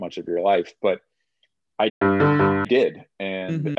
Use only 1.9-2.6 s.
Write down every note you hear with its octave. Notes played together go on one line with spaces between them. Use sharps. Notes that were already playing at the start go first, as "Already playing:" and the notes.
G2
D3
G2